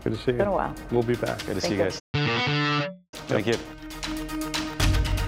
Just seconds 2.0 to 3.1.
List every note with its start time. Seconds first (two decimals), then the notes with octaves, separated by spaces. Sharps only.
2.15 D3
2.26 A#2
2.36 B3
2.47 D3